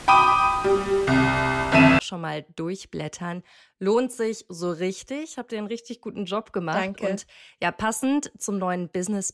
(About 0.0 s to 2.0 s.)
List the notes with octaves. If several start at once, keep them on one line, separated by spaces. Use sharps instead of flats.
G5 B5 D6 D#6 D#7
G3
C2
G1 F2 E5 A5 D#7 E7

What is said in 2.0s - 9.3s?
schon mal durchblättern. Lohnt sich so richtig. Habt ihr einen richtig guten Job gemacht. Danke. Und ja, passend zum neuen Business